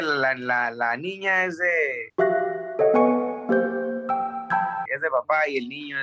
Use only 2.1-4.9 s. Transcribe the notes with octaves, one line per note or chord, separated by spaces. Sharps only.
F#4 G4 E5 F5 F#6 A#6
A4 C#5 D#5 F#5
B3 B4 F#5 G#5 C#6 C#7
A#3 G4 C5 G6
G5 E6
G5 A5 B5 E6 G6 G#6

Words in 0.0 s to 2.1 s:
la, la, la niña es de,